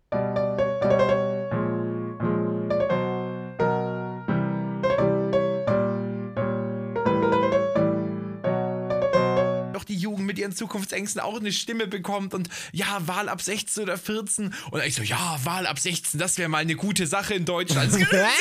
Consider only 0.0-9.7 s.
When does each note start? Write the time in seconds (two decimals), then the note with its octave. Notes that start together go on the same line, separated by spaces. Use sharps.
0.12 B2 G3 D5
0.36 D5
0.58 C#5
0.81 B2 G3 D5
0.90 C#5
0.99 C5
1.09 C#5
1.51 A#2 F3 G#3
2.20 A#2 F3 G#3
2.70 D5
2.80 C#5
2.89 B2 F#3 C5
3.59 B2 F#3 A#4
4.28 C3 E3 G3
4.83 C5
4.90 C#5
4.98 C3 E3 G3 D5
5.33 C#5
5.67 A#2 G3 D5
6.37 A#2 G3 C#5
6.96 A#4
7.05 A2 E3 G3 B4
7.22 A#4
7.32 B4
7.43 C5
7.52 C#5
7.75 A2 E3 G3 D5
8.44 B2 F#3 C#5
8.90 D5
9.02 C#5
9.13 B2 F#3 C5
9.37 C#5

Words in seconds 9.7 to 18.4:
doch die Jugend mit ihren Zukunftsängsten auch eine Stimme bekommt und ja, Wahl ab 16 oder 14. Und ich so, ja, Wahl ab 16, das wäre mal eine gute Sache in Deutschland. Es gibt